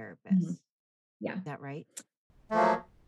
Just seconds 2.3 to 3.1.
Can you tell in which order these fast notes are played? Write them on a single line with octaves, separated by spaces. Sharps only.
A3 F3 A#3 F#3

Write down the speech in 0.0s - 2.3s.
therapists. Mm-hmm. Yeah. Is that right?